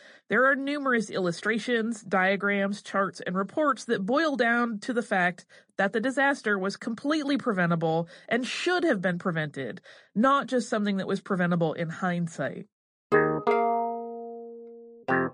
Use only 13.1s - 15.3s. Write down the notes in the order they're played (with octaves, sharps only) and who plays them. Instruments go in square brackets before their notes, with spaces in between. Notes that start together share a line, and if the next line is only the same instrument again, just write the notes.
[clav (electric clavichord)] D#2 D#3 [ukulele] G#4
[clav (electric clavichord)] A#3 [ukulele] G#4 F5
[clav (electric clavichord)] F2 C3 [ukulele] G4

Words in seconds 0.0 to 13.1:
There are numerous illustrations, diagrams, charts, and reports that boil down to the fact that the disaster was completely preventable and should have been prevented, not just something that was preventable in hindsight.